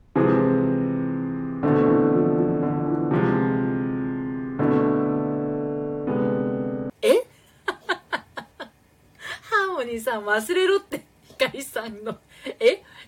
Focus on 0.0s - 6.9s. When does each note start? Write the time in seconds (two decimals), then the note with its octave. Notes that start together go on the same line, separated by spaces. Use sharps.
0.15 C3 E3 F3 G#3 C4 G#4
1.63 B2 D3 A3 C4
1.88 E3
2.13 F3
2.37 F3
2.63 D3
2.87 E3
3.11 C3 F3 G#3
4.59 B2 D3 A3 E4
6.07 C3 G#3 B3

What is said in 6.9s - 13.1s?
え？ハーモニーさん忘れろって。ひかりさんの、え